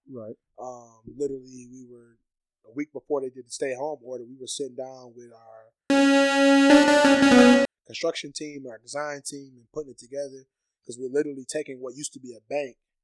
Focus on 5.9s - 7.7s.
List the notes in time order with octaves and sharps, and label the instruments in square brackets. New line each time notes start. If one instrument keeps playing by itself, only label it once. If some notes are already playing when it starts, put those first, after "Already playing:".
Already playing: [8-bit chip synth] C#4
D4
D4
C#4
C#4
B3
C#4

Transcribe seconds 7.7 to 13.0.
construction team, our design team, and putting it together because we're literally taking what used to be a bank